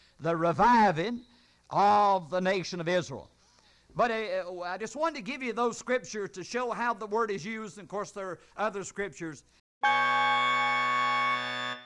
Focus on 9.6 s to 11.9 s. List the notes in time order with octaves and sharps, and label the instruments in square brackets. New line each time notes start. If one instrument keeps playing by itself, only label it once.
[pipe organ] B2 C#5 A6 [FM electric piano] G#5 G6 [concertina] C#6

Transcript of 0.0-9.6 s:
the reviving of the nation of Israel. But uh, I just wanted to give you those scriptures to show how the word is used. And of course, there are other scriptures